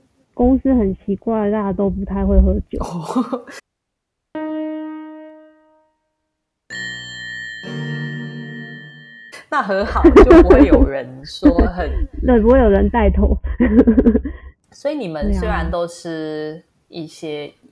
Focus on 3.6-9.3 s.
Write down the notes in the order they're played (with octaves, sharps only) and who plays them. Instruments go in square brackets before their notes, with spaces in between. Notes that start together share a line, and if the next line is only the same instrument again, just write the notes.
[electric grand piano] D#4
[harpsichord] B1 [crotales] A6 A#6 G7
[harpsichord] D3 D#3 [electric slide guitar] F#3 A#3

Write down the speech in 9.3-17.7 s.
那很好，就不会有人说很。对，不会有人带头，所以你们虽然都是一些